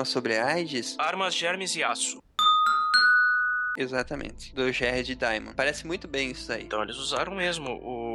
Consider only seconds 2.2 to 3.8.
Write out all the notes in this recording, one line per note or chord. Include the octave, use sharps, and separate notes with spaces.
D#6
F6
F#6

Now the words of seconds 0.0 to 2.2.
sobre AIDS. Armas, germes e aço.